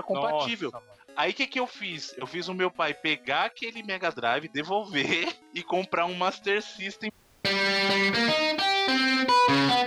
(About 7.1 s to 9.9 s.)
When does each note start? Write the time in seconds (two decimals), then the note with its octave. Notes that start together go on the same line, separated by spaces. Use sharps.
7.45 G3
7.90 G3
8.15 A#3
8.28 D#4
8.59 G4
8.88 C4
9.29 B4
9.48 C#3
9.68 B3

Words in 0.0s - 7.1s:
compatível. Nossa. Aí o que, que eu fiz? Eu fiz o meu pai pegar aquele Mega Drive, devolver e comprar um Master System